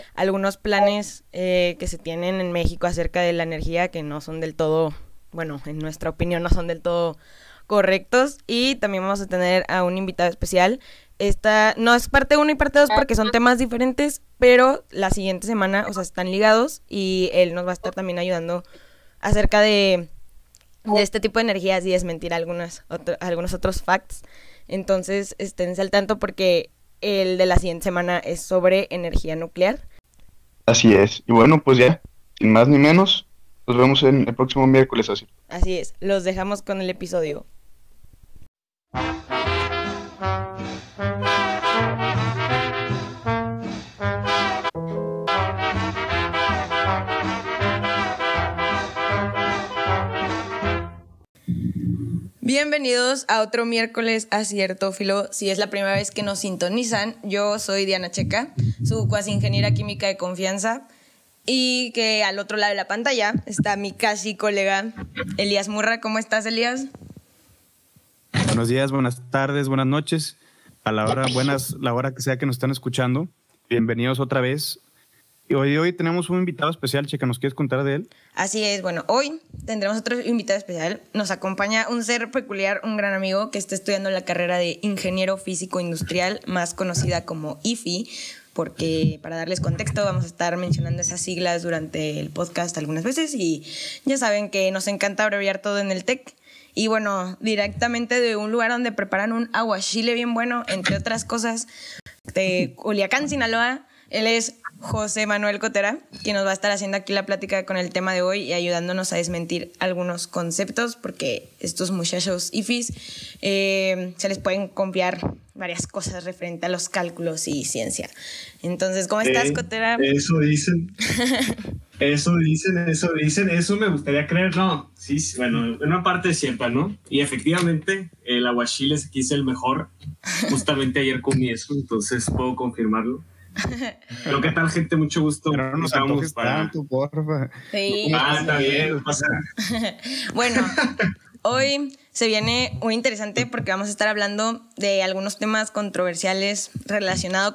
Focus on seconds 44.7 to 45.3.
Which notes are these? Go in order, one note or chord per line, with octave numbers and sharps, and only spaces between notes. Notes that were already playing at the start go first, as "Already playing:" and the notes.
E3 B4
G#3 C5
G#3